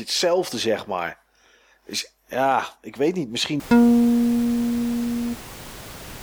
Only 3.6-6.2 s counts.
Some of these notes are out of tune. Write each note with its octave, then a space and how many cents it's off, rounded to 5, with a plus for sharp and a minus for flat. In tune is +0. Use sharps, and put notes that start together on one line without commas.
A#3 +30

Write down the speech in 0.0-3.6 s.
hetzelfde, zeg maar. Dus ja, ik weet niet. Misschien